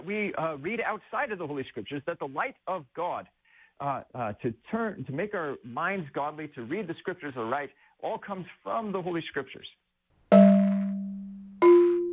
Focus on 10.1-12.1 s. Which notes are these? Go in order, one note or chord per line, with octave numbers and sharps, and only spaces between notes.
G3 E5
F4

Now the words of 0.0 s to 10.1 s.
we uh, read outside of the Holy Scriptures. That the light of God to turn to make our minds godly, to read the Scriptures aright, all comes from the Holy Scriptures.